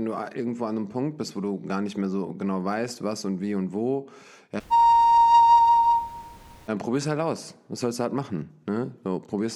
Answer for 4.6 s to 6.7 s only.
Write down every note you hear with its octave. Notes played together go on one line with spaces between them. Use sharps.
A#5